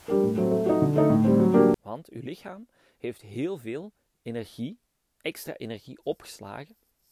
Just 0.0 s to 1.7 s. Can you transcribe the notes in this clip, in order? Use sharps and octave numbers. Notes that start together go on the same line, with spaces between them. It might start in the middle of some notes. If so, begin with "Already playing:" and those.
G3 D4 G4 A#4
A2
F#3 A3 C4
A3
D#4 F#4
D3
A3 D#4 A4
A2
G3 C4
F#3
A#3 D4 G4 A#4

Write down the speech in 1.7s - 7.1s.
Want uw lichaam heeft heel veel energie, extra energie opgeslagen